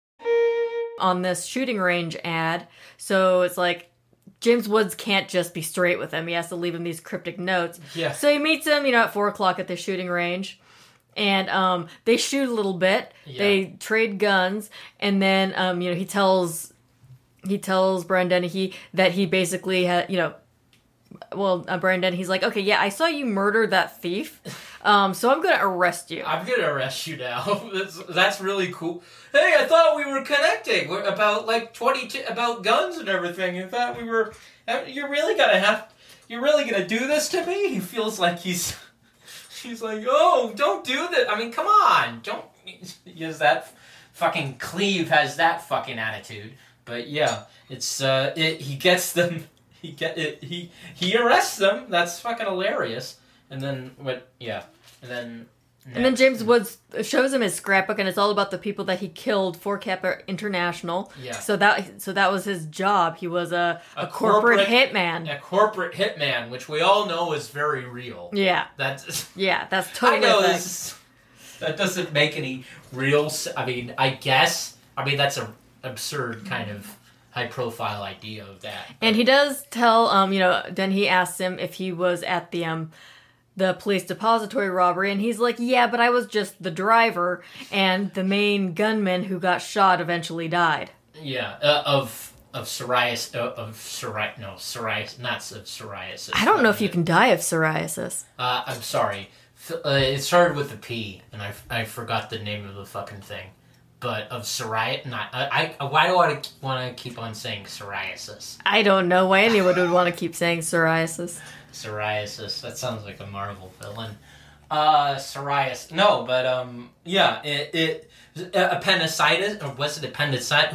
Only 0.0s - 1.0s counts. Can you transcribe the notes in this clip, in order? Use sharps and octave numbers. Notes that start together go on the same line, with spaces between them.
A#4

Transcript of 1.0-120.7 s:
on this shooting range ad. So it's like James Woods can't just be straight with him. He has to leave him these cryptic notes. Yeah. So he meets him, you know, at four o'clock at the shooting range, and um, they shoot a little bit. They trade guns, and then um, you know he tells he tells Brian Dennehy that he basically had you know. Well, uh, Brian Dennehy's like, okay, yeah, I saw you murder that thief, um, so I'm gonna arrest you. I'm gonna arrest you now. that's, that's really cool. Hey, I thought we were connecting We're about like twenty t- about guns and everything. I thought we were. uh, You're really gonna have. You're really gonna do this to me? He feels like he's. He's like, oh, don't do that. I mean, come on, don't use that. Fucking Cleve has that fucking attitude. But yeah, it's uh, it, he gets them. He get it. He he arrests them. That's fucking hilarious. And then what? Yeah. And then. And then James Woods shows him his scrapbook, and it's all about the people that he killed for Kappa International. Yeah. So that so that was his job. He was a, a, A corporate, corporate- hitman. a corporate hitman, which we all know is very real. Yeah, That's yeah, that's totally. I know this. That doesn't make any real. I mean, I guess. I mean, that's a absurd kind of high profile idea of that. And he does tell, um, you know, then he asks him if he was at the um, the police depository robbery, and he's like, "Yeah, but I was just the driver, and the main gunman who got shot eventually died." Yeah, uh, of of psoriasis uh, of psori no psoriasis not of psoriasis. I don't know if you can die of psoriasis. Uh, I'm sorry. Uh, it started with a P, and I, I forgot the name of the fucking thing. But of psoriasis, not I, I. Why do I want to keep on saying psoriasis? I don't know why anyone would want to keep saying psoriasis. Psoriasis. That sounds like a Marvel villain. Uh, psoriasis. No, but um, yeah, it, it uh, appendicitis or was it appendicitis?